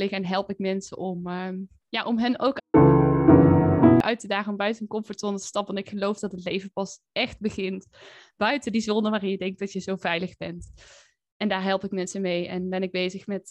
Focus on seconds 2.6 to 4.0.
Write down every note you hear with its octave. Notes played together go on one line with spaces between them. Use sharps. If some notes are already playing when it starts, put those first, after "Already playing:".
C#2 C#3 E3 A4
G1 F#2 C#3 E3
B2 E4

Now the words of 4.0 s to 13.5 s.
uit te dagen om buiten hun comfortzone te stappen. En ik geloof dat het leven pas echt begint buiten die zone waarin je denkt dat je zo veilig bent. En daar help ik mensen mee. En ben ik bezig met